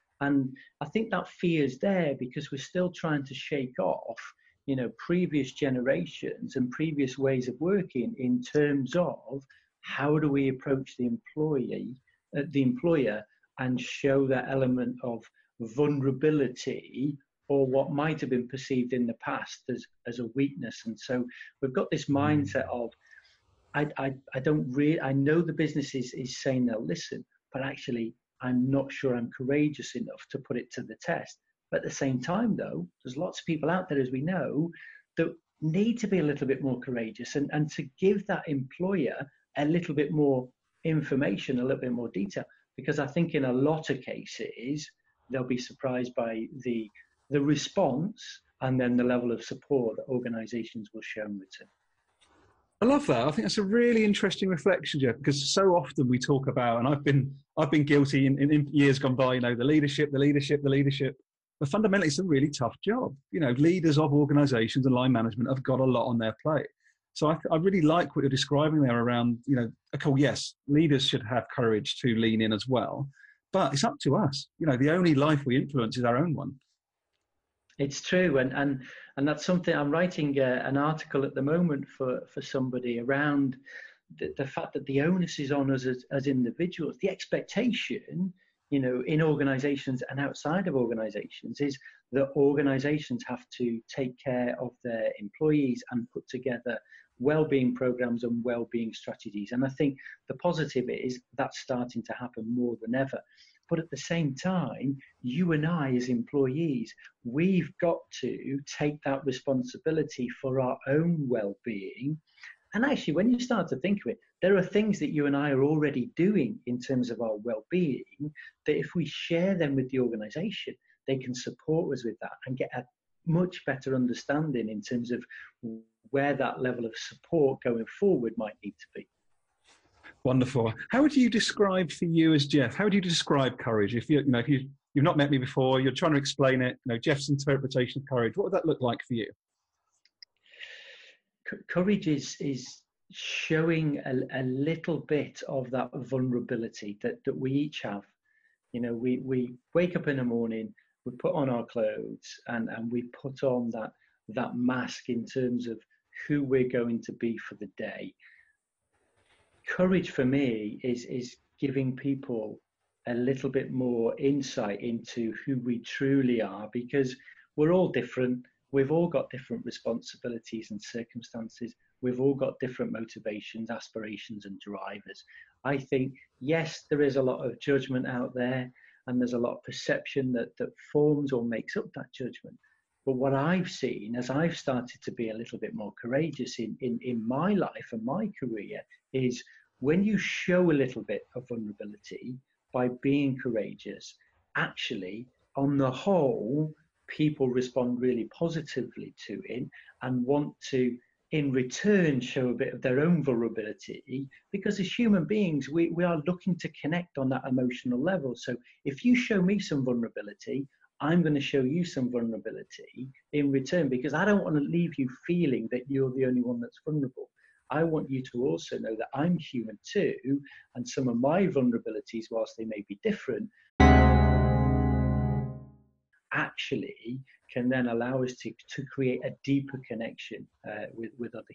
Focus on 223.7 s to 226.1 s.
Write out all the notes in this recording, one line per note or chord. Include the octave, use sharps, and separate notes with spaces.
D2 C3 G#3 F#5 B6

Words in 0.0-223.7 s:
And I think that fear is there because we're still trying to shake off, you know, previous generations and previous ways of working in terms of how do we approach the employee, uh, the employer, and show that element of vulnerability or what might have been perceived in the past as, as a weakness. And so we've got this hmm. mindset of, I, I, I don't really, I know the business is, is saying they'll listen, but actually I'm not sure I'm courageous enough to put it to the test. But at the same time, though, there's lots of people out there, as we know, that need to be a little bit more courageous and, and to give that employer a little bit more information, a little bit more detail. Because I think in a lot of cases, they'll be surprised by the the response and then the level of support that organisations will show in return. I love that. I think that's a really interesting reflection, Jeff, because so often we talk about, and I've been I've been guilty in, in, in years gone by, you know, the leadership, the leadership, the leadership. But fundamentally, it's a really tough job. You know, leaders of organisations and line management have got a lot on their plate. So I, I really like what you're describing there around, you know, okay, well, yes, leaders should have courage to lean in as well, but it's up to us. You know, the only life we influence is our own one. It's true, and and and that's something I'm writing uh, an article at the moment for for somebody around the, the fact that the onus is on us as, as individuals. The expectation, you know, in organisations and outside of organisations, is that organisations have to take care of their employees and put together well-being programs and well-being strategies. And I think the positive is that's starting to happen more than ever. But at the same time, you and I, as employees, we've got to take that responsibility for our own well being. And actually, when you start to think of it, there are things that you and I are already doing in terms of our well being that if we share them with the organization, they can support us with that and get a much better understanding in terms of where that level of support going forward might need to be. Wonderful. How would you describe for you as Jeff? How would you describe courage? If you, you know, if you you've not met me before, you're trying to explain it. You know, Jeff's interpretation of courage. What would that look like for you? courage is is showing a, a little bit of that vulnerability that, that we each have. You know, we, we wake up in the morning, we put on our clothes and, and we put on that that mask in terms of who we're going to be for the day. Courage for me is is giving people a little bit more insight into who we truly are because we're all different. We've all got different responsibilities and circumstances. We've all got different motivations aspirations and drivers. I think yes there is a lot of judgment out there and there's a lot of perception that that forms or makes up that judgment but what I've seen as I've started to be a little bit more courageous in, in, in my life and my career is when you show a little bit of vulnerability by being courageous, actually, on the whole, people respond really positively to it and want to in return show a bit of their own vulnerability because as human beings we, we are looking to connect on that emotional level. So if you show me some vulnerability I'm going to show you some vulnerability in return because I don't want to leave you feeling that you're the only one that's vulnerable. I want you to also know that I'm human too, and some of my vulnerabilities, whilst they may be different,